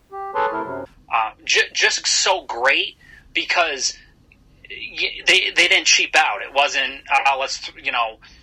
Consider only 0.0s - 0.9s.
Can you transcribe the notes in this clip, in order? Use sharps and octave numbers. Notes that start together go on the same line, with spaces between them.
G4
G#4 A4 B4 C#5 A5 C6
C3 A3 E4 A#4
F#2 C3 F#3